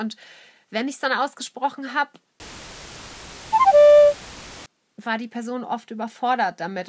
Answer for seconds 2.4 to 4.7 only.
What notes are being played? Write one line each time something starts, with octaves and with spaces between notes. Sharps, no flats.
A5
C6
G5
D5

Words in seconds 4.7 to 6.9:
war die Person oft überfordert damit.